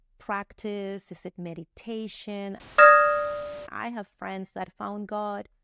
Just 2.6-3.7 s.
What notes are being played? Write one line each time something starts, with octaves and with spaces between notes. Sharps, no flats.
D5 D#6 F6 G#6 A#6 E7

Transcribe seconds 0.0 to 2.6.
practice? Is it meditation?